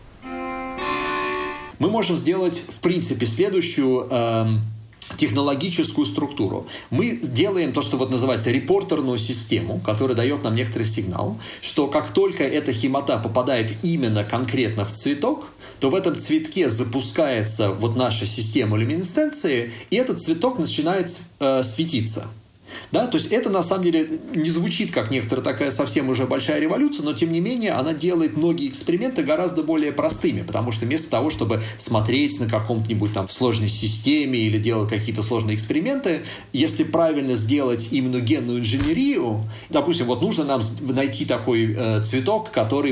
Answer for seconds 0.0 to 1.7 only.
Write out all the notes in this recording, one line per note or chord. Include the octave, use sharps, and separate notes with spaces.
C4 F4
D4 F#4 C6